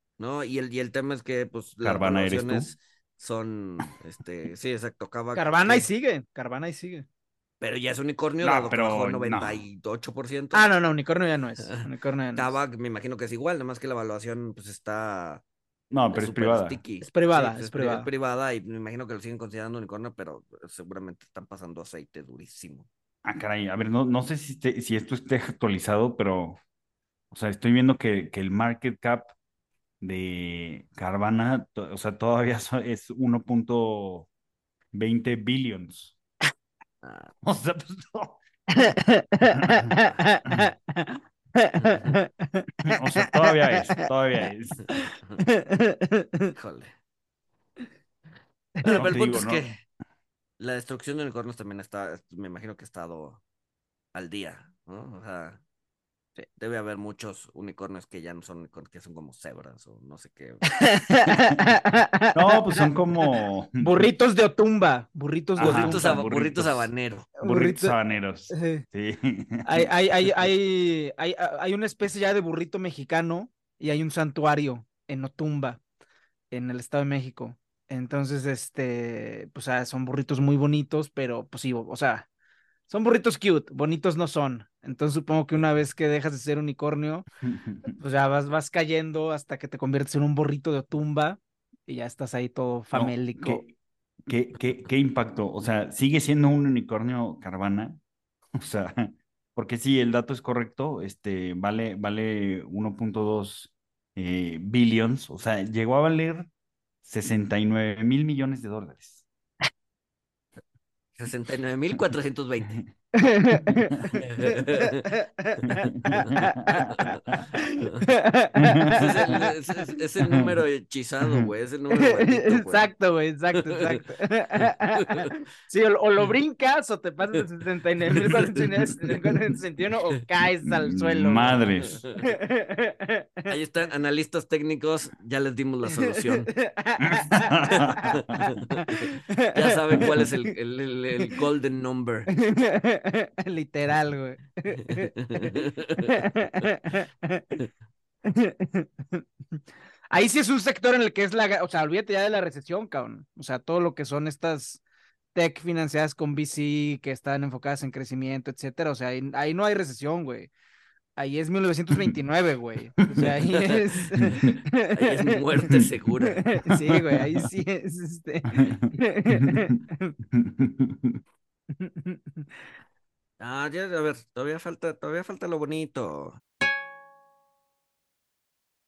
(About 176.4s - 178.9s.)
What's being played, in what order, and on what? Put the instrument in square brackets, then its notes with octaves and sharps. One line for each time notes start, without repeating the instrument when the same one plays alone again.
[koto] C#5 G#5